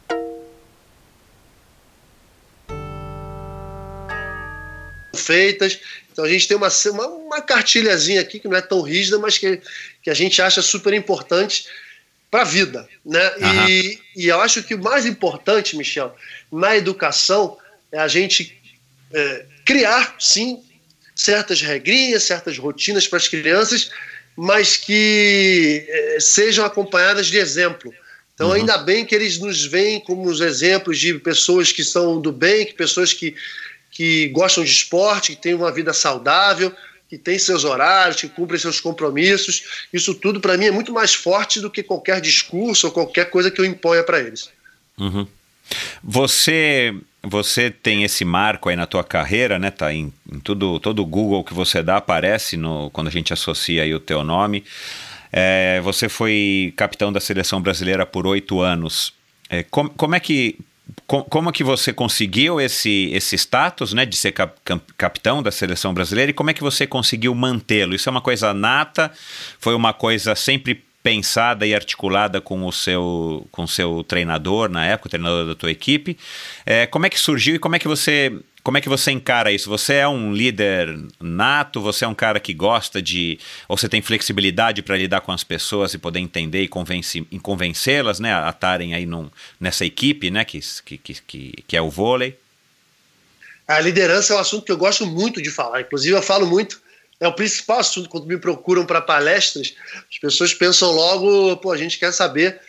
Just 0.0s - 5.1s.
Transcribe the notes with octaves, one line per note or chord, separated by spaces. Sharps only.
E4 A#4 F5
F1 D3 G3 A4
D#4 A4 D5 G#6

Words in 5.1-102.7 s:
feitas. Então a gente tem uma, uma, uma cartilhazinha aqui que não é tão rígida, mas que, que a gente acha super importante para a vida. Né? Uhum. E, e eu acho que o mais importante, Michel, na educação é a gente é, criar, sim, certas regrinhas, certas rotinas para as crianças, mas que é, sejam acompanhadas de exemplo. Então, uhum. ainda bem que eles nos veem como os exemplos de pessoas que são do bem, que pessoas que, que gostam de esporte, que têm uma vida saudável, que têm seus horários, que cumprem seus compromissos. Isso tudo, para mim, é muito mais forte do que qualquer discurso ou qualquer coisa que eu imponha para eles. Uhum. Você você tem esse marco aí na tua carreira, né? Tá em, em tudo todo o Google que você dá aparece no quando a gente associa aí o teu nome. É, você foi capitão da seleção brasileira por oito anos. É, como, como é que como que você conseguiu esse, esse status né, de ser cap, capitão da seleção brasileira e como é que você conseguiu mantê-lo? Isso é uma coisa nata? Foi uma coisa sempre pensada e articulada com o seu, com seu treinador na época, o treinador da tua equipe. É, como é que surgiu e como é que você como é que você encara isso? Você é um líder nato? Você é um cara que gosta de. Ou você tem flexibilidade para lidar com as pessoas e poder entender e, e convencê-las né, a estarem aí num, nessa equipe né, que, que, que, que é o vôlei? A liderança é um assunto que eu gosto muito de falar. Inclusive, eu falo muito é o principal assunto quando me procuram para palestras. As pessoas pensam logo, pô, a gente quer saber